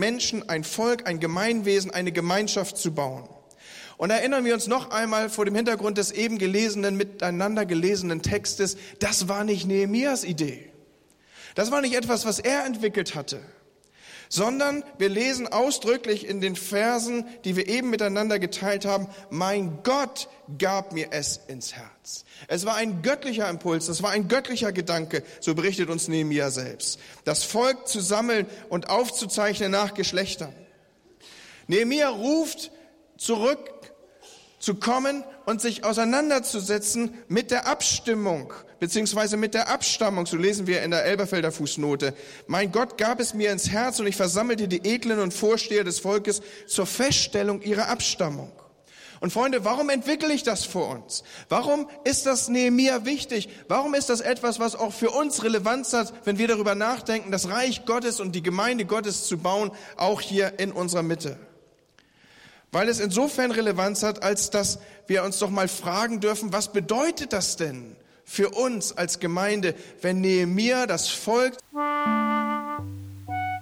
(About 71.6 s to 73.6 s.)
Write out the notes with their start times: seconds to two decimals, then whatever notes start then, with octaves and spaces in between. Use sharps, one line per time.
71.73 D4
72.06 A3
72.79 G2
73.28 G2 F#5